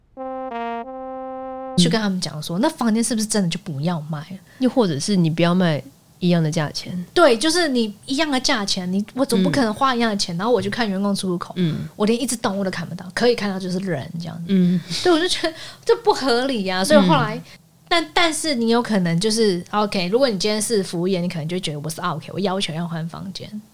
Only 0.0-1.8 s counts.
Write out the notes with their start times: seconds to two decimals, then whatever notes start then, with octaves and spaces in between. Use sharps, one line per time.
0.17 C4
0.51 A#3
0.84 C4